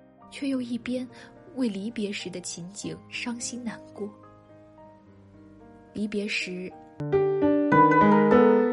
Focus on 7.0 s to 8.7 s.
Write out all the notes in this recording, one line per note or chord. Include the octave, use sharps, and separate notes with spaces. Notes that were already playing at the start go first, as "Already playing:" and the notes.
Already playing: D3
G4
D4
D#3 B4
B4
G#3
A#4
B3 A4